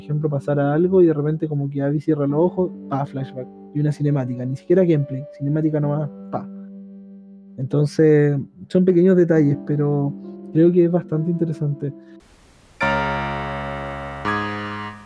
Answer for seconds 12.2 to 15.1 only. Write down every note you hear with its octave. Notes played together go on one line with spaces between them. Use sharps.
C#2 C#5 A#5 F6 A6 D7
G#2 D6 D#6 G#6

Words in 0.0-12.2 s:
ejemplo pasara algo y de repente como que Abby cierra los ojos, pa, flashback. Y una cinemática, ni siquiera gameplay, cinemática nomás, pa. Entonces, son pequeños detalles, pero creo que es bastante interesante.